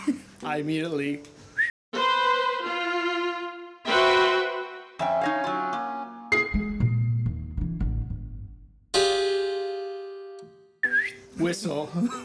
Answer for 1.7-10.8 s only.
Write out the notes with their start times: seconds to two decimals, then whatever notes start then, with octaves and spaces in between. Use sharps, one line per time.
1.96 B4 C5
2.63 F4
3.86 F#4 B4 C5 E5 G5
4.99 F2 C#4 E5 G5
5.21 D#4 C#5 F5
5.44 F#3 F4
5.73 A#3
6.32 G#4 C7
6.54 G#3
6.80 A#2
7.26 D#2
7.57 D3 E3
7.80 A1 D3
8.10 G1
8.94 F4 G4 G#4 D5